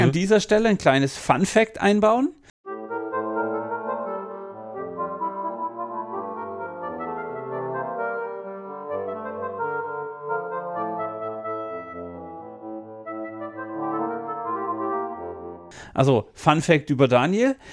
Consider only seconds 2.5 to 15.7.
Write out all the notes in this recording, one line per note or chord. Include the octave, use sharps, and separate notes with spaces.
A2 G4
A2 A#4
A2 C5
A#2 A#4
A4
A3
A#4
A#2
C5
G3 A4
G3
A2
F2 G4
G3 F4
G3 E4
A#2 E4
E4
A#2
F4
A3
E4
G2 G4
G2 A#4
F3 A#4
E2 D5
E5
A3
F5
C3
E5
E3 D5
A#3 C5
G3 A#4
G3
G3
D3
G2 D5
E5
A3
C5
G2
C5
D3 A#4
D3
D3
F3 A#4
F3 C5
A2 D5
A2 E5
A2 E5
A2 E5
F2
F2
E3
A2
A2
A2
A2 E5
E5
A2
D5
A2
C5
D3
G4
A4
A#3
A#4
A#3
A4
A2 F4
G4
A2 F4
G4
A#3
F2
F2